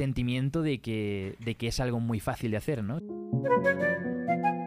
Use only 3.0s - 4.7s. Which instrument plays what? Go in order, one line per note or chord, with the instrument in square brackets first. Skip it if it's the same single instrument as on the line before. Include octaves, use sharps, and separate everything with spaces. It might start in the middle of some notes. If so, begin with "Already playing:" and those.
Already playing: [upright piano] G#3
F4
C#3
[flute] C#5
B4
[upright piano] F#2
[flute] C#5
[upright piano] F3 [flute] D5
[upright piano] B3
[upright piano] F3 [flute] F5
[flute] G#5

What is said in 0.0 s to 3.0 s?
sentimiento de que, de que es algo muy fácil de hacer, ¿no?